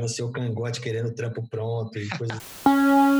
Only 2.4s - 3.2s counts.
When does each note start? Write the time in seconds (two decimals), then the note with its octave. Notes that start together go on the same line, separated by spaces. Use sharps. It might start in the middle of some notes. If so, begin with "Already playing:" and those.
2.66 C#4